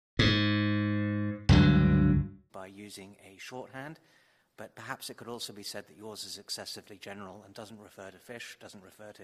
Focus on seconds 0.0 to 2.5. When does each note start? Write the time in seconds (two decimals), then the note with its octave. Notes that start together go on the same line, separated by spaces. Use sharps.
0.19 G#2
1.49 C#2 G2 D3 F#3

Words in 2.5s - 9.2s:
by using a shorthand, but perhaps it could also be said that yours is excessively general and doesn't refer to fish, doesn't refer to